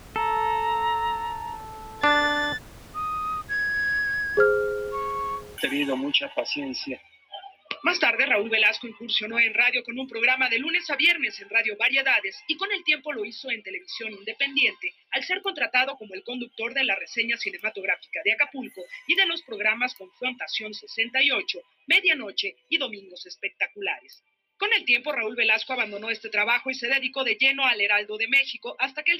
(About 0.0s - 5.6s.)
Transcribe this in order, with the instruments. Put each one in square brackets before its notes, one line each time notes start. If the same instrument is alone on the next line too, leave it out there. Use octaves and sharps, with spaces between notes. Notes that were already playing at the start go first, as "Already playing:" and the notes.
[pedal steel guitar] A4 [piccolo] A#5
[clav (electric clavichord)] D4 [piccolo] F#6 [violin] A6
[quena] D#6
G#6
[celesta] G#4 C5 F6
[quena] C#6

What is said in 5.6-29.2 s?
tenido mucha paciencia Más tarde, Raúl Velasco incursionó en radio con un programa de lunes a viernes en Radio Variedades y con el tiempo lo hizo en televisión independiente al ser contratado como el conductor de la reseña cinematográfica de Acapulco y de los programas Confrontación 68, Medianoche y Domingos Espectaculares. Con el tiempo, Raúl Velasco abandonó este trabajo y se dedicó de lleno al Heraldo de México hasta que el